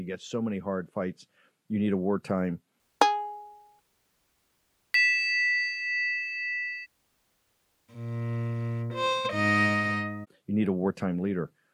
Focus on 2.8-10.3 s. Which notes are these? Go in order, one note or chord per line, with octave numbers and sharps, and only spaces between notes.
G#4
B6 E7
A#2
C5
G#2 D#4 D#5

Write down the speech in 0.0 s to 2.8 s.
You got so many hard fights. You need a wartime.